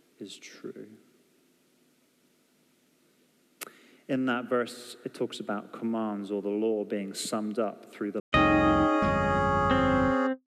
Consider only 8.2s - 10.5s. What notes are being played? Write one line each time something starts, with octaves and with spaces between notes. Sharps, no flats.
C2 F2 A3 C#4 D#4 G#4 D#5 G5
G1 F2 G#3 C#6 D#6
C4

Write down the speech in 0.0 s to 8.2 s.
is true. In that verse, it talks about commands or the law being summed up through the